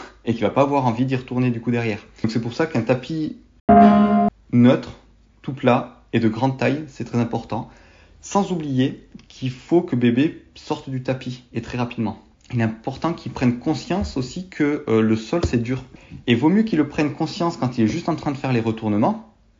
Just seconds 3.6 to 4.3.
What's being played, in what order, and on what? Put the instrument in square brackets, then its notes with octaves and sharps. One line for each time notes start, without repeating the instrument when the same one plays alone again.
[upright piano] G#3 [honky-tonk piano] F5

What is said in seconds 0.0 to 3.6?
et qu'il va pas avoir envie d'y retourner du coup derrière. Donc c'est pour ça qu'un tapis